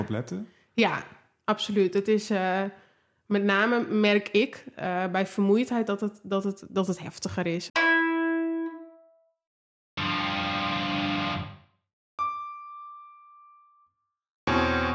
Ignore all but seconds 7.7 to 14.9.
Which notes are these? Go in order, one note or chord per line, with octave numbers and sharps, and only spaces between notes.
E4
G2 F3
D6
E2 B2 C4 C#5